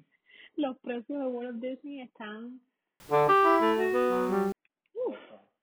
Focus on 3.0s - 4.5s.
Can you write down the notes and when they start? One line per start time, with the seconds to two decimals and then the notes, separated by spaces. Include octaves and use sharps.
3.10 D3
3.27 G4
3.43 E4
3.60 A3
3.76 F#4
3.94 B3
4.10 F#3
4.27 G3